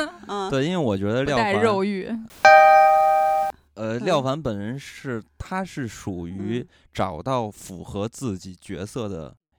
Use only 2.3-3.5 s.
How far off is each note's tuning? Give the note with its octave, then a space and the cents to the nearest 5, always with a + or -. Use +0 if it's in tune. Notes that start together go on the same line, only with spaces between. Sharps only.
D#5 +0 G5 +0